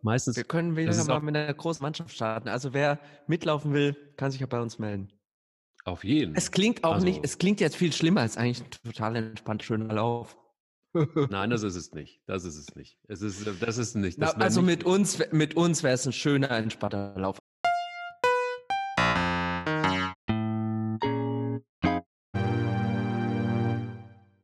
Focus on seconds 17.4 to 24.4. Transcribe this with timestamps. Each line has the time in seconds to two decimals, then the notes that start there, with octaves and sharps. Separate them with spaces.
17.64 F5
18.24 B4
18.70 G5
18.97 A#1
19.15 F2
19.66 D#3
19.84 F#2
20.29 A2
21.02 A#2 C#4 G#4 A#5
21.84 F2 C4 D#4 G#4 F5 B5
22.34 G2 A#2 G5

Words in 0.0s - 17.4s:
meistens, wir können wieder mal mit einer großen Mannschaft starten. Also wer mitlaufen will, kann sich ja bei uns melden. Auf jeden. Es klingt auch also, nicht, es klingt jetzt viel schlimmer als eigentlich ein total entspannt schöner Lauf. Nein, das ist es nicht. Das ist es nicht. Es ist, das ist nicht. Das Na, also nicht mit uns, mit uns wäre es ein schöner, entspannter Lauf.